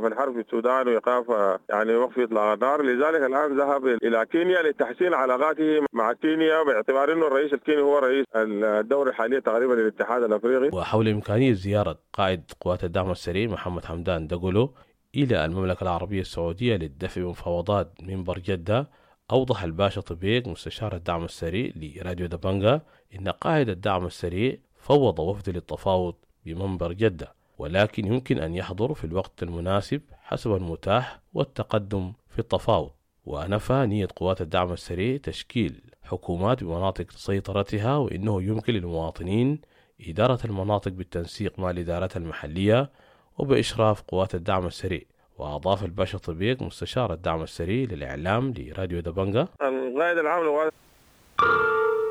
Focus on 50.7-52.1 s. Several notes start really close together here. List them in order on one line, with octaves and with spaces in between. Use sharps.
D6 A#4 A4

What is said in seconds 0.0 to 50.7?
الحرب في السودان وإيقاف يعني وقف إطلاق النار. لذلك الآن ذهب إلى كينيا لتحسين علاقاته مع كينيا باعتبار أنه الرئيس الكيني هو رئيس الدورة الحالية تقريبا للاتحاد الأفريقي. وحول إمكانية زيارة قائد قوات الدعم السريع محمد حمدان دقلو إلى المملكة العربية السعودية للدفع بمفاوضات منبر جدة. أوضح الباشا طبيق مستشار الدعم السريع لراديو دبنجا إن قائد الدعم السريع فوض وفد للتفاوض بمنبر جدة ولكن يمكن أن يحضر في الوقت المناسب حسب المتاح والتقدم في التفاوض. ونفى نية قوات الدعم السريع تشكيل حكومات بمناطق سيطرتها وإنه يمكن للمواطنين إدارة المناطق بالتنسيق مع الإدارات المحلية وبإشراف قوات الدعم السريع. وأضاف الباشا طبيق مستشار الدعم السريع للإعلام لراديو دبنجا القائد العام لقوات